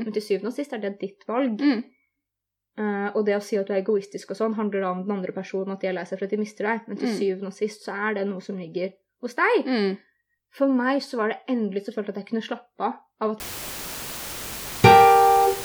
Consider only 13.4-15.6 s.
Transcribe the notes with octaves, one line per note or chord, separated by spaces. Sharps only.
G4 A#4 G5 A5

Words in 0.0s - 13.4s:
men til syvende og sist er det ditt valg. Eh, og det å si at du er egoistisk og sånn, handler da om den andre personen, at de er lei seg for at de mister deg, men til Mm. syvende og sist så er det noe som ligger hos deg. Mm. For meg så var det endelig så følte at jeg kunne slappe av av at